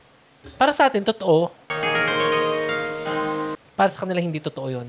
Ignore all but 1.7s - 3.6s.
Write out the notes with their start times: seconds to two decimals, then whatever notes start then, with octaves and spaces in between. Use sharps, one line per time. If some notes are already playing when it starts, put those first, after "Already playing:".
Already playing: D#3 A#3 D#4 C#5
1.83 G#4
1.95 A#4
2.07 C5
2.20 C#5
2.32 D#5
2.69 F5
3.05 D#3 G#3 C4 D#4